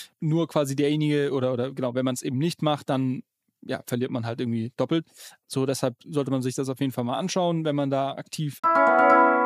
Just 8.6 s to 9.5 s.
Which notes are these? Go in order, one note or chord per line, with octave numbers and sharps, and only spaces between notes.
E4
C#4
B3
C#4
E4